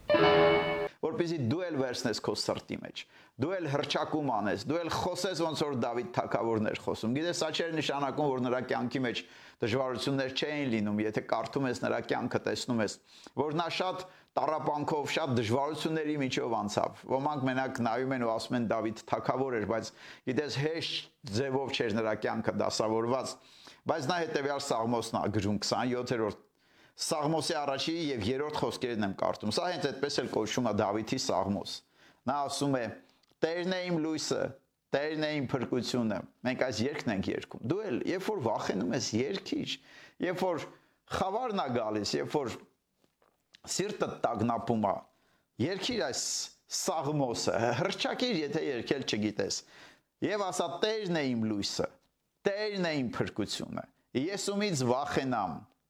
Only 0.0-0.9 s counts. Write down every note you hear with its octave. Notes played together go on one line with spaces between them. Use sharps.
E4 G#4 D5 F#5